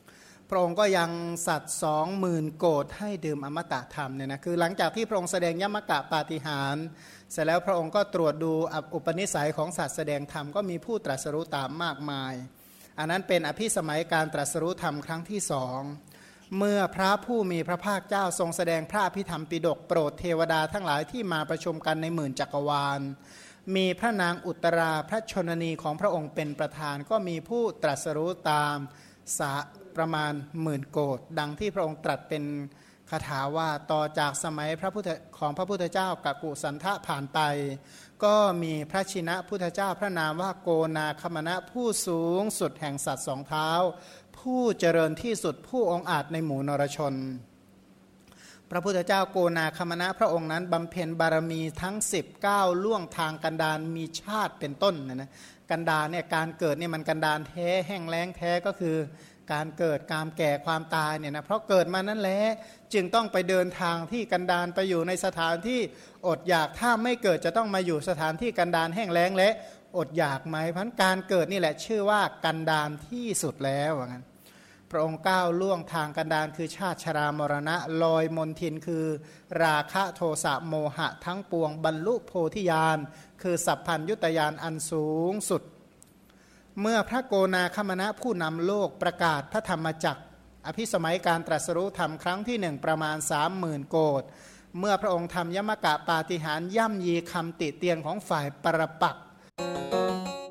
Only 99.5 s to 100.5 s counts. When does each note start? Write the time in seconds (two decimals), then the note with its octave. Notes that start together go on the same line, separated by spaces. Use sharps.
99.59 F3 C#4
99.75 C#3
99.92 F#3 A#3
100.08 F#3
100.26 C#4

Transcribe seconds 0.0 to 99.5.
พระองค์ก็ยังสัตว์สองหมื่นโกดให้ดื่มอมตะธรรมเนี่ยนะคือหลังจากที่พระองค์แสดงยมกะปาฏิหารเสร็จแล้วพระองค์ก็ตรวจดูอุปนิสัยของสัตว์แสดงธรรมก็มีผู้ตรัสรู้ตามมากมายอันนั้นเป็นอภิสมัยการตรัสรู้ธรรมครั้งที่สองเมื่อพระผู้มีพระภาคเจ้าทรงแสดงพระพิธรรมปิดกโปรดเทวดาทั้งหลายที่มาประชุมกันในหมื่นจักรวาลมีพระนางอุตราพระชนนีของพระองค์เป็นประธาน ก็มีผู้ตรัสรู้ตามสะประมาณหมื่นโกดดังที่พระองค์ตรัสเป็นคาถาว่าต่อจากสมัยพระพุทธของพระพุทธเจ้ากักุสันทะผ่านไปก็มีพระชินะพุทธเจ้าพระนามว่าโกนาคมณะผู้สูงสุดแห่งสัตว์สองเท้าผู้เจริญที่สุดผู้องอาจในหมู่นรชนพระพุทธเจ้าโกนาคมณะพระองค์นั้นบำเพ็ญบารมีทั้ง 19 ล่วงทางกันดารมีชาติเป็นต้นนะนะ กันดารเนี่ยการเกิดเนี่ยมันกันดารแท้แห้งแล้งแท้ก็คือการเกิดการแก่ความตายเนี่ยนะเพราะเกิดมานั้นแหละจึงต้องไปเดินทางที่กันดารไปอยู่ในสถานที่อดอยากถ้าไม่เกิดจะต้องมาอยู่สถานที่กันดารแห้งแล้งและอดอยากไหมพันการเกิดนี่แหละชื่อว่ากันดารที่สุดแล้วว่างั้นพระองค์ก้าวล่วงทางกันดารคือชาติชรามรณะ ลอยมนทินคือราคะโทสะโมหะทั้งปวงบรรลุโพธิญาณคือสัพพัญยุตยานอันสูงสุดเมื่อพระโกนาคมณะผู้นำโลกประกาศพระธรรมจักรอภิสมัยการตรัสรู้ธรรมครั้งที่หนึ่งประมาณสามหมื่นโกดเมื่อพระองค์ทำยมกะปาฏิหารย่ำยีคำติเตียนของฝ่ายปรปัก